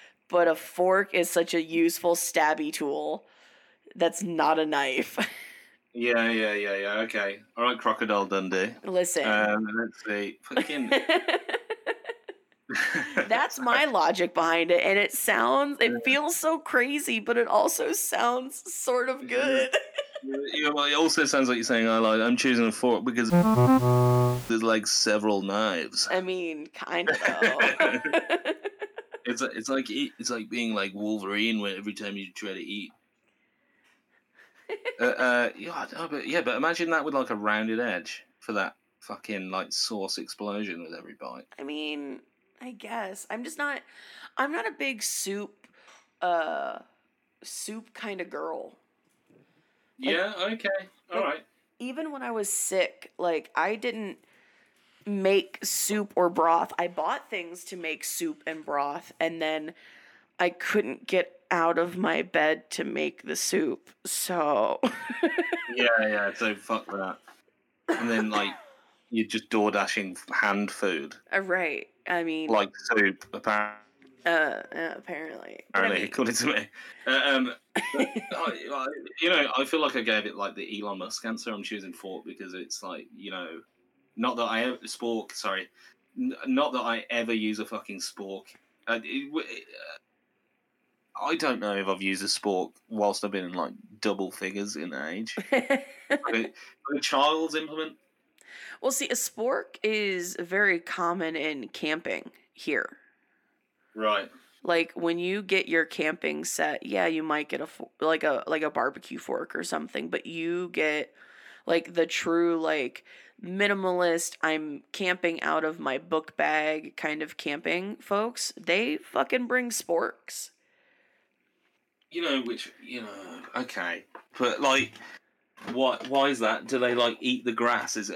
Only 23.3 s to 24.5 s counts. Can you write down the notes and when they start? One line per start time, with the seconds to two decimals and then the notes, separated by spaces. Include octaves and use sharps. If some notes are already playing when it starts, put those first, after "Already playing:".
23.32 F3
23.44 A3
23.56 B2
23.67 C4
23.79 B2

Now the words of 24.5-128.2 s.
it's like several knives. I mean, kind of. It's it's like eat, it's like being like Wolverine when every time you try to eat. uh, uh, yeah, I but yeah, but imagine that with like a rounded edge for that fucking like sauce explosion with every bite. I mean, I guess I'm just not. I'm not a big soup, uh, soup kind of girl. Yeah. Okay. All right. Even when I was sick, like I didn't make soup or broth. I bought things to make soup and broth, and then I couldn't get out of my bed to make the soup. So Yeah, yeah. So fuck that. And then like you're just door dashing hand food uh, right. I mean, like soup. Apparently. uh, uh, apparently. But I apparently, mean, according to me. Uh, um, I, you know, I feel like I gave it like the Elon Musk answer. I'm choosing fork because it's like you know, not that I ever spork. Sorry, n- not that I ever use a fucking spork. Uh, it, w- uh, I don't know if I've used a spork whilst I've been in like double figures in age. But a, but a child's implement. Well, see, a spork is very common in camping here. Right. like when you get your camping set yeah you might get a like a like a barbecue fork or something but you get like the true like minimalist i'm camping out of my book bag kind of camping folks they fucking bring sporks You know which you know. Okay, but like, what? Why is that? Do they like eat the grass? Is it?